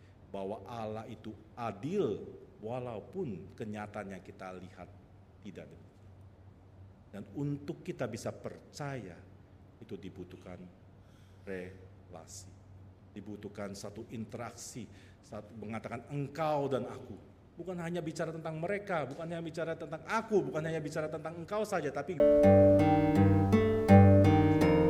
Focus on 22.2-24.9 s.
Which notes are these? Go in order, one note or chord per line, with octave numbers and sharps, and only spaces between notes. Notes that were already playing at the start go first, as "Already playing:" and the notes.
Already playing: A3 D4
G2
D#3
G2
A3
G2
D#3
F2 A#4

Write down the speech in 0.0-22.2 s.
bahwa Allah itu adil, walaupun kenyataannya kita lihat tidak demikian. Dan untuk kita bisa percaya, itu dibutuhkan relasi. Dibutuhkan satu interaksi, satu mengatakan engkau dan aku. Bukan hanya bicara tentang mereka, bukan hanya bicara tentang aku, bukan hanya bicara tentang engkau saja, tapi